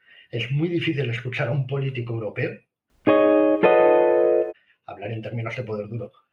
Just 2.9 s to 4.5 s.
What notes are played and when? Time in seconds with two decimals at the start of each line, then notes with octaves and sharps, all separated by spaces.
3.07 D#4 G#4 C#5 D#5
3.63 F4 A4 B4 C#5 D#5 F#5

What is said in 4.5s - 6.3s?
hablar en términos de poder duro.